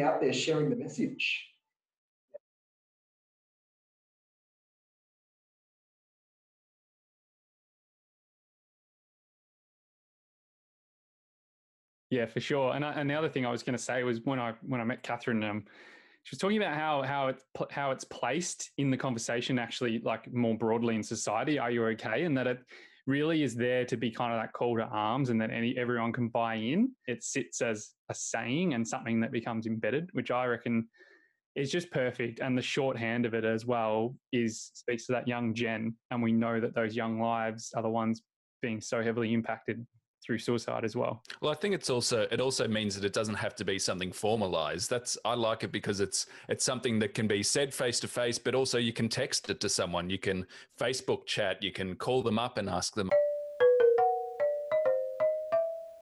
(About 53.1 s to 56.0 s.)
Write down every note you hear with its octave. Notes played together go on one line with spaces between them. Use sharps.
D5
B4
A#4
F#5
D5
D#5
C5
D#5
E5